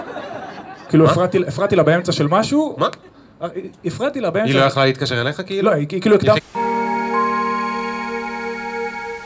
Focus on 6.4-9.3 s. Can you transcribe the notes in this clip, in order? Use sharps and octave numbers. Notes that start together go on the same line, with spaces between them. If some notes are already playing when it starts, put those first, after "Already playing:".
G3 A#3 A#4 G#5 A#5 C#7
C6 G#6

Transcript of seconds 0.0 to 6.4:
כאילו? הפרעתי, הפרעתי לה באמצע של משהו, מה? הפרעתי לה באמצע... היא לא יכלה להתקשר אליך כאילו? לא, היא כאילו היא הקדמתי...